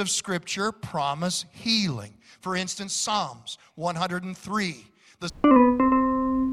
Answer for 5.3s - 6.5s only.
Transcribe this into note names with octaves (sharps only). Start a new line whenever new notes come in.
D4
C4
B3
C4
C4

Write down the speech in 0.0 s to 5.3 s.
of Scripture promise healing. For instance, Psalms 103. The